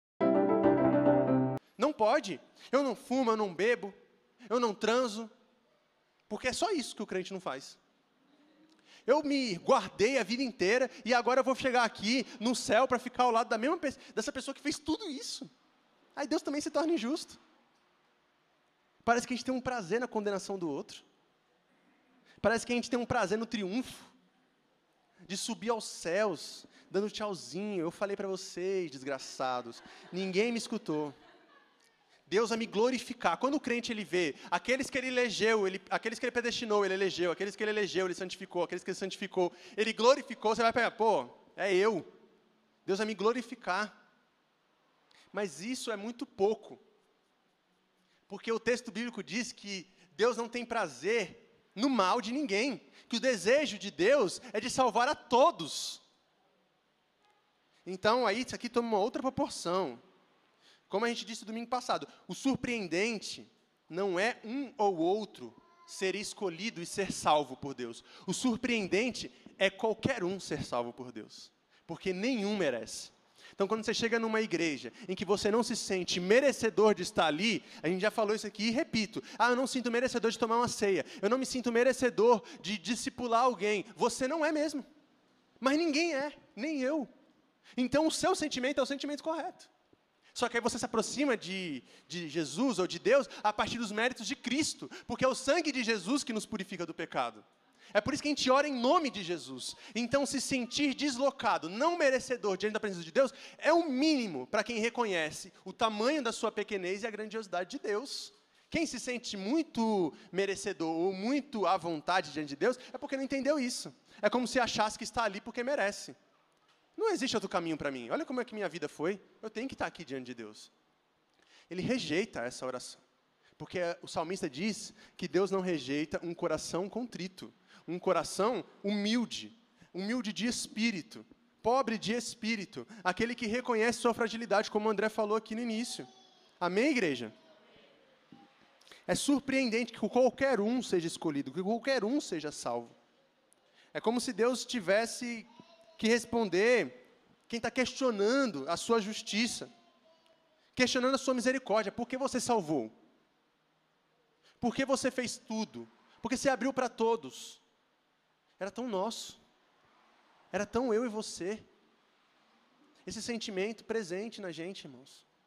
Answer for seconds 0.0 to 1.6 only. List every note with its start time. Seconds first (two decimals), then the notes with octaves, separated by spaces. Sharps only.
0.21 G3 C4 E4
0.35 D4 G4
0.43 G3
0.49 E4 A4
0.63 C2 D4 G4
0.77 C4 E4
0.85 C2
0.93 D4
1.06 C3 D4
1.27 C3 C4